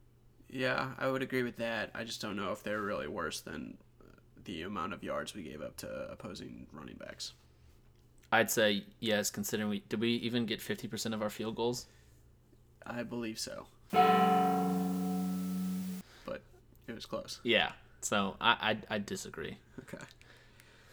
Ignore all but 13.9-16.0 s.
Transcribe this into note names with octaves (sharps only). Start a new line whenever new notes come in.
F#2 A4 F#5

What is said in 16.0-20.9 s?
but it was close. Yeah. So I I I disagree. Okay.